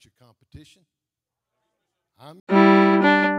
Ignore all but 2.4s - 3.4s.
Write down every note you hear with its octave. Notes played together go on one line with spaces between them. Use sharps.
G3 E4
D4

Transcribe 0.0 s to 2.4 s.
your competition. I'm